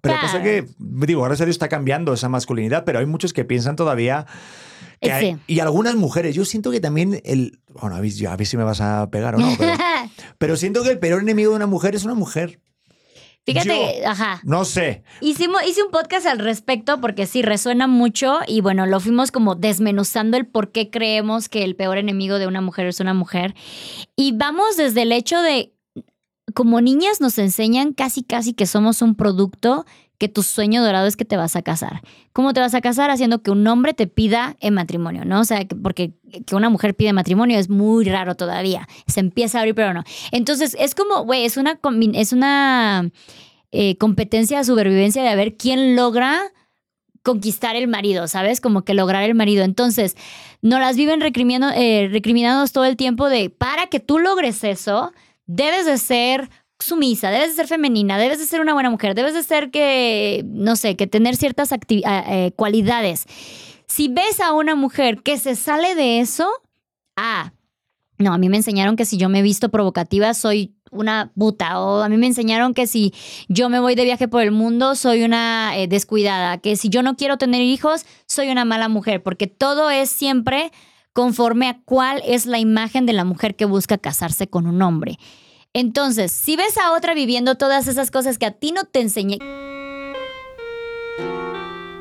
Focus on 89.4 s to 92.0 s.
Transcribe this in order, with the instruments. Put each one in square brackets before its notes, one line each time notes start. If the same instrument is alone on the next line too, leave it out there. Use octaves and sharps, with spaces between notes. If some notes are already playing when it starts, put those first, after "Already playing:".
[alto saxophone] C#4
C5
A#4
[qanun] F3 C4 F#4
[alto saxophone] G4